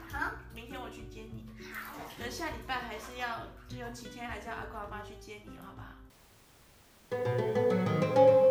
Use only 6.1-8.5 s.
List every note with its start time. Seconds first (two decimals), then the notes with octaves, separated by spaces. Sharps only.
7.12 B3
7.25 B2
7.38 A3
7.55 B3
7.70 F#3
7.86 D#3
8.02 C4
8.16 C#4
8.28 C4